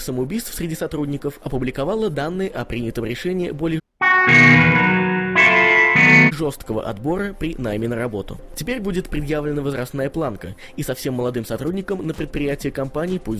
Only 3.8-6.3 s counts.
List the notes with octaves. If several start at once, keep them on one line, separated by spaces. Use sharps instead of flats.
F#4
B2 D#3 A#3 G#4
E2 B4
F#3
E4 F4 A4
D#3 F#3 A3 B3